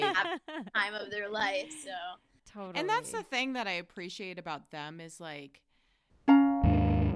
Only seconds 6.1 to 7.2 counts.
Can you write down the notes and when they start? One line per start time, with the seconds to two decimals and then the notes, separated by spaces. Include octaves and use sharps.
6.28 C#4 F5 A#5
6.63 D#2 G#2 D4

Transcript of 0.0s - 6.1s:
like have the time of their life. So totally. And that's the thing that I appreciate about them is like